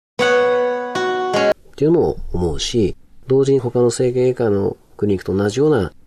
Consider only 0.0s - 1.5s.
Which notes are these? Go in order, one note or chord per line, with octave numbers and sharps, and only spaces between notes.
B3 C#5 F#5
F#4
G#3 C#4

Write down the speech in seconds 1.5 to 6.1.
っていうのも思うし、同時に他の整形外科のクリニックと同じような